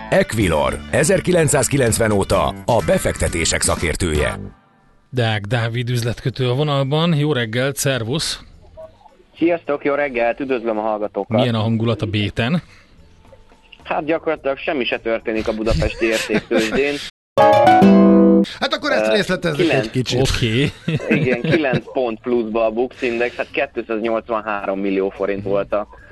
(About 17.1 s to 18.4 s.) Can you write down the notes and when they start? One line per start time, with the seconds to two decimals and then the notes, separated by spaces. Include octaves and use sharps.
17.38 D#4 A4 C#5 D#5 G#5
17.53 F4 D5
17.67 C#4 E4 F#5
17.82 G3 B3 E4 C5